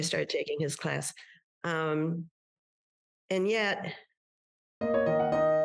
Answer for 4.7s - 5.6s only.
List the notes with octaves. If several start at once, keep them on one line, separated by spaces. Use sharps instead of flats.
A#3 D#5
C#5
D#3 D#5
F#5
D#4 D#5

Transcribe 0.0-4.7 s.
started taking his class. Um, and yet,